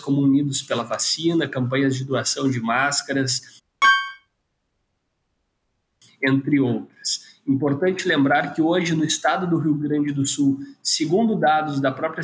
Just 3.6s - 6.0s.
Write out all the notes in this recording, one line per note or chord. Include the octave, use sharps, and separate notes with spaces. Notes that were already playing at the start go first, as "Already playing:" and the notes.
C#6 G6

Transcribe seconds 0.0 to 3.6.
como Unidos pela Vacina, campanhas de doação de máscaras,